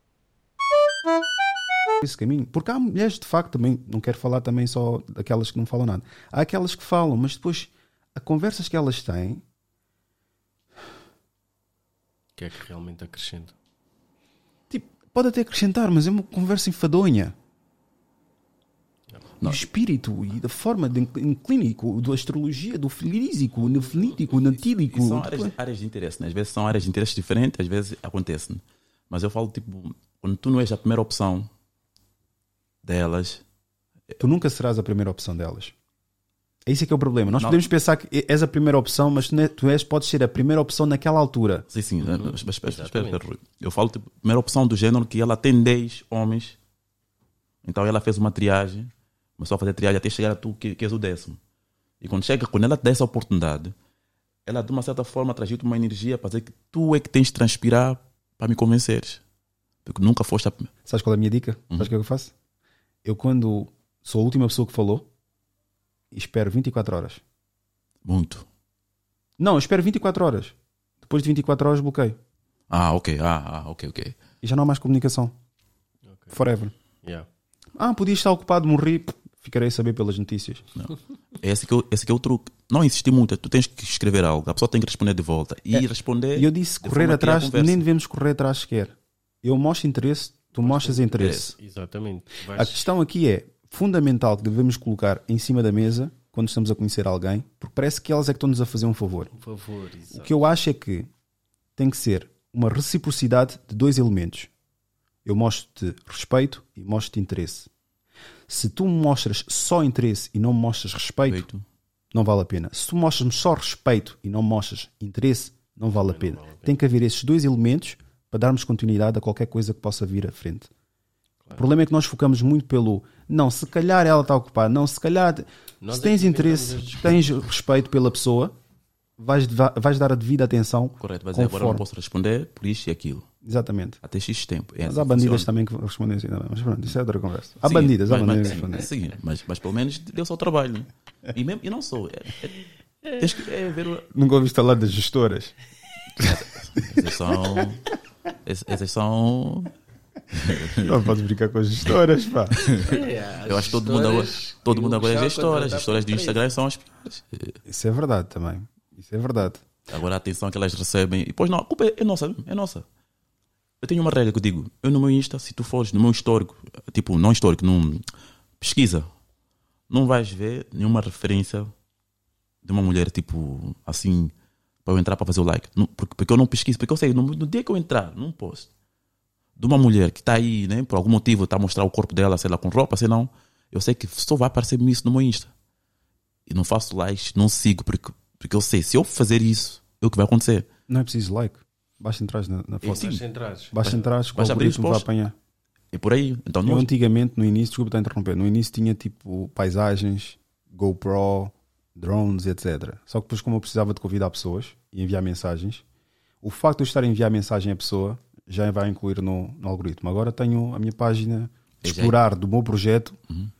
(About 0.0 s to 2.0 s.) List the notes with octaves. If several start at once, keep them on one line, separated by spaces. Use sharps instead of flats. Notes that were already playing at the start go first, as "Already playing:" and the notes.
C#6
D5
G6
E4
F#6
G5
F#6
F#5
A4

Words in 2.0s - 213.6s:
esse caminho. Porque há mulheres, de facto, também, não quero falar também só daquelas que não falam nada. Há aquelas que falam, mas depois, a conversas que elas têm, que é que realmente acrescenta? tipo, pode até acrescentar, mas é uma conversa enfadonha. E o espírito e da forma de, em clínico, da astrologia, do físico, no físico, natílico. E são áreas, áreas de interesse, né? Às vezes são áreas de interesse diferentes, às vezes acontece. né? Mas eu falo, tipo, quando tu não és a primeira opção delas, Tu nunca serás a primeira opção delas. É isso que é o problema. Nós Não. podemos pensar que és a primeira opção, mas tu, não é- tu és, podes ser a primeira opção naquela altura. sim, sim, mas espera, espera, eu falo, tipo, primeira opção do género que ela tem 10 homens, então ela fez uma triagem, começou a fazer triagem até chegar a tu, que, que és o décimo. E quando chega, quando ela te dá essa oportunidade, ela de uma certa forma transmite uma energia para dizer que tu é que tens de transpirar para me convenceres. Porque nunca foste a. Sabes qual é a minha dica? Sabes o que é que eu faço? Eu, quando sou a última pessoa que falou, espero 24 horas. Muito. Não, espero 24 horas. Depois de 24 horas, bloqueio. Ah, ok, ah, ah, ok, ok. E já não há mais comunicação. Forever. Yeah. Ah, podia estar ocupado, morri. Ficarei a saber pelas notícias. Esse que, é o- esse que é o truque. Não insistir muito, tu tens que escrever algo, a pessoa tem que responder de volta. E responder. E eu disse correr a atrás, nem devemos correr atrás sequer. Eu mostro interesse, tu mostras interesse. Exatamente. A Vais- questão aqui é fundamental que devemos colocar em cima da mesa quando estamos a conhecer alguém, porque parece que elas é que estão-nos a fazer um favor. Por favor, O exato. que eu acho é que tem que ser uma reciprocidade de dois elementos. Eu mostro-te respeito e mostro-te interesse. Se tu mostras só interesse e não mostras respeito, Feito. não vale a pena. Se tu mostras-me só respeito e não mostras interesse, não vale a pena. Tem que haver esses dois elementos para darmos continuidade a qualquer coisa que possa vir à frente. O problema é que nós focamos muito pelo não, se calhar ela está ocupada, não, se calhar Nós se tens interesse, tens respeito pela pessoa, vais, vais dar a devida atenção. Correto, vai dizer agora não conforme. posso responder por isto e aquilo. Exatamente. Até X tempo. É Mas assim há que bandidas funciona. também que respondem assim também. Mas pronto, isso é outra conversa. Há Sim, bandidas, há mas, bandidas mas, que respondem. sim, mas, mas pelo menos deu só o trabalho. E, mesmo, e não sou. É, é, tens que é, ver. o- Nunca ouviste falar das gestoras. Essas são. ess- Essas são. Não podes brincar com as gestoras, pá. É, Eu acho que todo mundo agora, todo mundo agora é gestor. As gestoras do Instagram são as piores. Isso é verdade também. Isso é verdade. Agora a atenção que elas recebem. E depois não, a culpa é, é nossa, é nossa. Eu tenho uma regra que eu digo, eu no meu Insta, se tu fores no meu histórico, tipo, não histórico, num pesquisa, não vais ver nenhuma referência de uma mulher, tipo, assim, para eu entrar para fazer o like. Não- porque, porque eu não pesquiso, porque eu sei, no, no dia que eu entrar num post de uma mulher que está aí, né, por algum motivo, está a mostrar o corpo dela, sei lá, com roupa, sei não, eu sei que só vai aparecer-me isso no meu Insta. E não faço likes, não sigo, porque, porque eu sei, se eu fazer isso, é o que vai acontecer. Não é preciso like. Basta entrar na, na foto. sim. Basta entrares. Basta entrar que o basta abrir os algoritmo vai apanhar. É por aí. Então, Eu nós, antigamente, no início, desculpa estar a interromper, no início tinha tipo paisagens, GoPro, drones, etc. Só que depois, como eu precisava de convidar pessoas e enviar mensagens, o facto de eu estar a enviar mensagem à pessoa já vai incluir no, no algoritmo. Agora tenho a minha página É, explorar do meu projeto